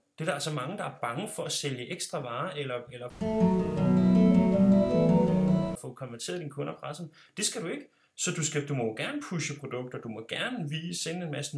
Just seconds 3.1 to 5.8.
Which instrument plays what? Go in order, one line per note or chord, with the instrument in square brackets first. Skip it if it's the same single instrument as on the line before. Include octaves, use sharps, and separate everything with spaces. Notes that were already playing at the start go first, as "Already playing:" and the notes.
[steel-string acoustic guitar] A3
F#3
D#3
[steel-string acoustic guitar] B2 [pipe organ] F#3
[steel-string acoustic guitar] E4
A3
F#3
[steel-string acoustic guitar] B2 [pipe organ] G3
[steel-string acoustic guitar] E4
[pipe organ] E3 [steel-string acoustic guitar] A3
[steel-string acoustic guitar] F#3
[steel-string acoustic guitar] D#3 [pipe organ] F#3
[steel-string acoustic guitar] E4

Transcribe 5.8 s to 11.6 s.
få konverteret dine kunder pressen. Det skal du ikke. Så du, skal, du må gerne pushe produkter, du må gerne vise, sende en masse